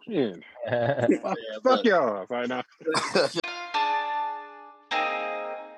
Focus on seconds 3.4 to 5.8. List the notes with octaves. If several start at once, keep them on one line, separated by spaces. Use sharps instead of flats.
F4 F5
D4 G#4 D5 A5
A#3 C4 D#4 G#4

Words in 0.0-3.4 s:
Shit, fuck, yeah, fuck look, y'all. Right now.